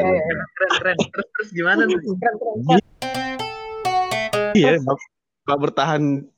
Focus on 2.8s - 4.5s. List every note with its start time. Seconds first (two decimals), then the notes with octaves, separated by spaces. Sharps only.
3.02 C4
3.14 C4
3.39 A4
3.85 F#4
4.11 A3
4.33 G#3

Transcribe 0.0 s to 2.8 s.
Eh, keren keren terus terus gimana tuh Keren, keren, keren.